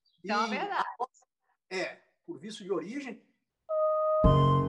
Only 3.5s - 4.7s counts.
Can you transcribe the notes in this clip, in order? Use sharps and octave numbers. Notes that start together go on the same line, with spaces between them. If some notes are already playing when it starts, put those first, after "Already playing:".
D#5
F#1 C#3 C6